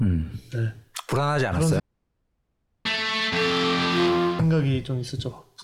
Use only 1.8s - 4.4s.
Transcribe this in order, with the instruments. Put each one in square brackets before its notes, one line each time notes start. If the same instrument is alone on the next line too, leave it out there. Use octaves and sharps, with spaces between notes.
[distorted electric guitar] A3
[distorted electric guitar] F2 G4 [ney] A4
[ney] F4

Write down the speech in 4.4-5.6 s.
생각이 좀 있었죠.